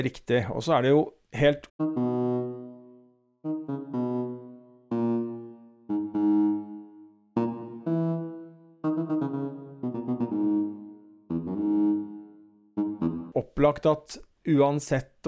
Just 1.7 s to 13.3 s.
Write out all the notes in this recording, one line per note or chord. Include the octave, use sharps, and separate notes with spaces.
D#3
B2
D#3
C#3
B2
A#2
G#2
G#2
A#2
E3
D#3
E3
D#3
C#3
C#3
B2
A#2
B2
A#2
G#2
E2
F#2
G#2
G#2
E2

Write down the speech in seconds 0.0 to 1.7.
riktig. Og så er det jo helt